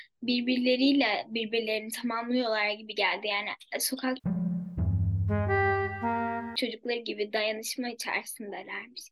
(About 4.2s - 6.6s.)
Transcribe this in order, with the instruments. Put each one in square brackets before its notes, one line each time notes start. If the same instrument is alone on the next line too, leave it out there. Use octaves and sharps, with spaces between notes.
[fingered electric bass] F3 G3 G#3
E2 G2 E3
[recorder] G#3
G4
A#3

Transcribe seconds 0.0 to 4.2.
Birbirleriyle birbirlerini tamamlıyorlar gibi geldi. Yani sokak